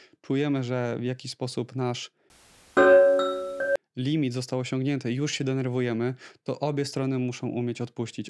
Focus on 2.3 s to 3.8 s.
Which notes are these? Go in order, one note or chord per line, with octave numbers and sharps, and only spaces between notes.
C#4 F#4 A4 C#5 E6
E6
C#5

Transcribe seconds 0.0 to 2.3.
czujemy, że w jakiś sposób nasz